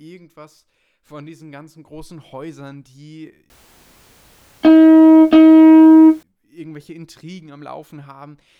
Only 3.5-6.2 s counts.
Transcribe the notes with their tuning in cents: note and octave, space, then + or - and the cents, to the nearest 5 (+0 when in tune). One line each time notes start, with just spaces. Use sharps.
D#4 +40
D#4 +35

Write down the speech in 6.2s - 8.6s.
irgendwelche Intrigen am Laufen haben.